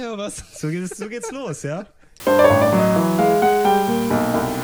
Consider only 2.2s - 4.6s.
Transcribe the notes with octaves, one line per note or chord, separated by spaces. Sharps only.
G2 C5
D5
C#5
A1
D5
F#3
D#5
E3
G#3 F5
G#3 F#5
G3 G5
A#2
B1
C2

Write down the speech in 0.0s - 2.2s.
ja was. so geht's, so geht's los, ja.